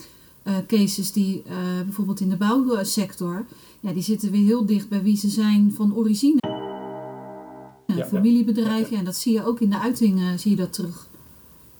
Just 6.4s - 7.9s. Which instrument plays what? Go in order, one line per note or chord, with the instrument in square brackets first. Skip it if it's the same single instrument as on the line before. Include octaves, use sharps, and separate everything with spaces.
[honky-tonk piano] C2 D#4 F#7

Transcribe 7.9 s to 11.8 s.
Ja, ja. Familiebedrijven, ja, en dat zie je ook in de uitingen, zie je dat terug.